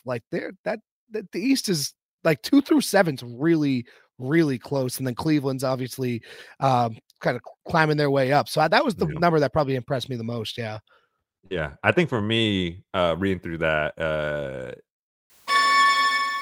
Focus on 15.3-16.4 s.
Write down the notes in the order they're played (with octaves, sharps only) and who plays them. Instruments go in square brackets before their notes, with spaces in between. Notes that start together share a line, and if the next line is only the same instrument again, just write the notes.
[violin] C#6 A6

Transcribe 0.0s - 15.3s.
Like they're that, that the East is like two through seven's really really close, and then Cleveland's obviously um, kind of climbing their way up. So I, that was the yeah. number that probably impressed me the most. Yeah. Yeah, I think for me, uh, reading through that, uh,